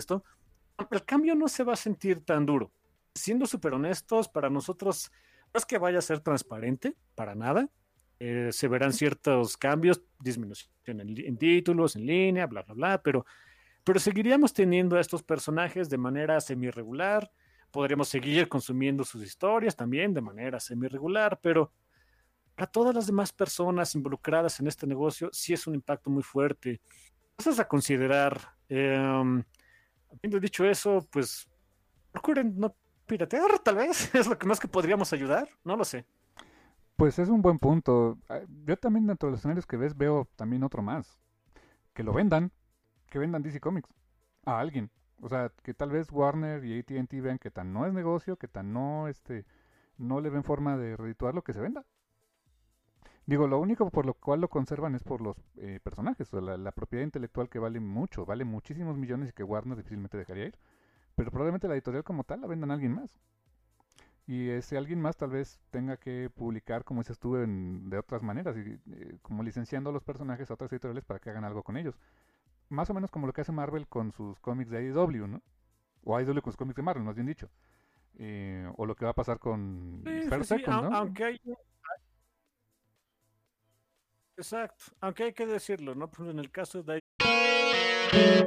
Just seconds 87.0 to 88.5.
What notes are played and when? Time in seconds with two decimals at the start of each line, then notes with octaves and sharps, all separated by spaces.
87.21 A#3 C#4 B4
87.74 F#3
88.13 E3 F#3 G#3 A3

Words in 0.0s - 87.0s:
esto, el cambio no se va a sentir tan duro. Siendo súper honestos, para nosotros no es que vaya a ser transparente, para nada. Eh, se verán ciertos cambios, disminución en, títulos, en línea, bla, bla, bla, pero, pero seguiríamos teniendo a estos personajes de manera semi-regular. Podríamos seguir consumiendo sus historias también de manera semi-regular, pero para todas las demás personas involucradas en este negocio sí es un impacto muy fuerte. Cosas a considerar. Eh, habiendo dicho eso, pues procuren no piratear, tal vez. Es lo que más que podríamos ayudar. No lo sé. Pues es un buen punto. Ah, yo también dentro de los escenarios que ves veo también otro más. Que lo vendan. Que vendan DC Comics. A alguien. O sea, que tal vez Warner y AT&T vean que tan no es negocio, que tan no, este, no le ven forma de redituarlo, que se venda. Digo, lo único por lo cual lo conservan es por los eh, personajes, o la, la, propiedad intelectual que vale mucho, vale muchísimos millones y que Warner difícilmente dejaría ir pero probablemente la editorial como tal la vendan a alguien más. Y ese alguien más tal vez tenga que publicar, como dices tú, de otras maneras, y, eh, como licenciando a los personajes a otras editoriales para que hagan algo con ellos. Más o menos como lo que hace Marvel con sus cómics de IDW, ¿no? O IDW con sus cómics de Marvel, más bien dicho. Eh, o lo que va a pasar con sí, ¿no? Aunque hay... Exacto, aunque hay que decirlo, ¿no? en el caso de